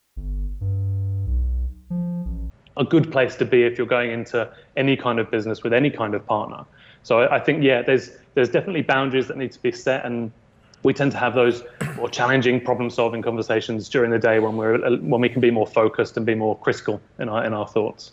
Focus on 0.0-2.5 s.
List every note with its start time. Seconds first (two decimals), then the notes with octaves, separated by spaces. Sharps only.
0.16 G1
0.61 G2
1.26 B1
1.90 F3
2.25 A1